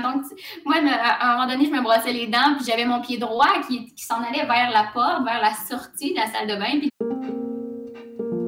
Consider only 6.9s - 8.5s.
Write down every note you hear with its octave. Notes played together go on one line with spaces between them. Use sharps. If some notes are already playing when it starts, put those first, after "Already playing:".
A#3
C4
A#3
A#3
F3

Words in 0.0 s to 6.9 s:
Donc, moi, à un moment donné, je me brossais les dents, puis j'avais mon pied droit qui, s'en allait vers la porte, vers la sortie de la salle de bain, puis